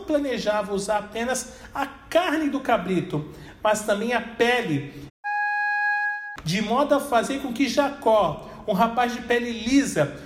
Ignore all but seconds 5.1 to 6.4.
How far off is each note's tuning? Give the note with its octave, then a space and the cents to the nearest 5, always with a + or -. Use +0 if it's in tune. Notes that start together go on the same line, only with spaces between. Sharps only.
G#5 -5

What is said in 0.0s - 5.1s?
planejava usar apenas a carne do cabrito, mas também a pele,